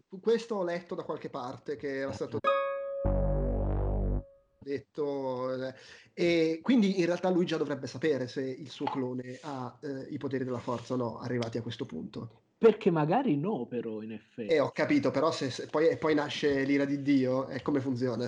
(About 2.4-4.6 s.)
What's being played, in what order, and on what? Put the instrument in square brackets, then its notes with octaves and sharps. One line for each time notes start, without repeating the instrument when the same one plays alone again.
[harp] C#5 D#6
[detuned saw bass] G1